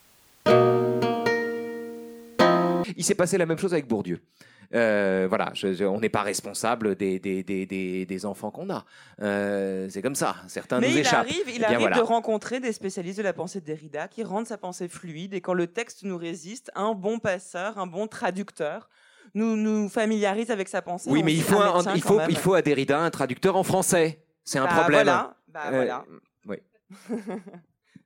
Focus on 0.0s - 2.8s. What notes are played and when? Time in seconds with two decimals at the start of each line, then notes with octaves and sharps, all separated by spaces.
0.46 B2 A#3 D#4
1.02 A#3
1.26 A#4
2.39 F3 C4 D#4 E4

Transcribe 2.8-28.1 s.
Il s'est passé la même chose avec Bourdieu. Euh, voilà, je, on n'est pas responsable des, des, des, des, des enfants qu'on a. Euh, c'est comme ça. Certains Mais nous il échappent. Arrive, il Eh arrive voilà. de rencontrer des spécialistes de la pensée de Derrida qui rendent sa pensée fluide et quand le texte nous résiste, un bon passeur, un bon traducteur nous nous familiarise avec sa pensée. Oui, mais il faut, un- il faut, il faut à Derrida un traducteur en français. C'est un Bah, problème. Voilà. Bah, Euh, voilà. oui.